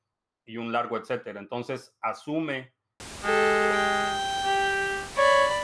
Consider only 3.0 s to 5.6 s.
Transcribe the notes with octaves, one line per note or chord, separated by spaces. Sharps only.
G#3 G4 A4
G5
G4
C#5 D5 B5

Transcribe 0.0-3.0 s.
y un largo etcétera. Entonces, asume